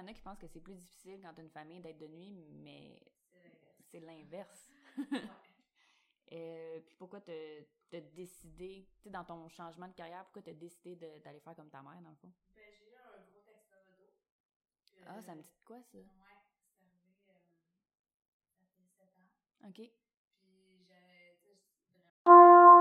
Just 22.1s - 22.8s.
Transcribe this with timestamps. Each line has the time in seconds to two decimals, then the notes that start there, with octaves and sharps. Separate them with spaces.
22.28 F4